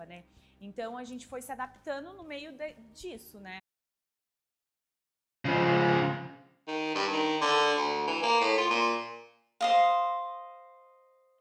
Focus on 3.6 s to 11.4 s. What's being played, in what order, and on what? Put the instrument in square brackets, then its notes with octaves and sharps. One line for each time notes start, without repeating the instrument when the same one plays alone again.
[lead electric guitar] C#3 F3
[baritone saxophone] D#3
G2
D#3
D3
D2
E3
A#3
A2
F4
A#2
[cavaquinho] C5 D#5 F5